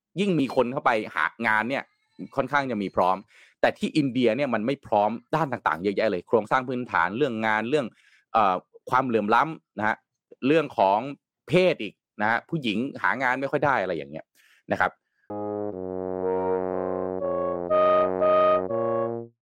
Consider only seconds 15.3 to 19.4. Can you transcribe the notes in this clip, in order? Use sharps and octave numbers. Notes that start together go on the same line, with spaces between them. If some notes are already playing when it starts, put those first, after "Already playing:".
Already playing: G#2 G#4
F#2
A#4
C5
F2 C#5
F#2 D#5
D#5
A#2 C#5